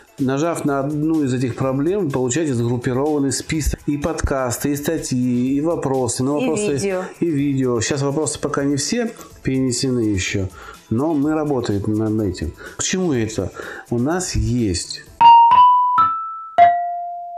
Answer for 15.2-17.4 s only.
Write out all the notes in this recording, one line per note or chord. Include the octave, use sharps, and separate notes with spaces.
A#5
B5
E6
F5